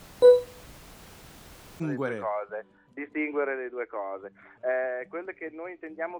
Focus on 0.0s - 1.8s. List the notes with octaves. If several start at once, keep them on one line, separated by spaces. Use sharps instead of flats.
B4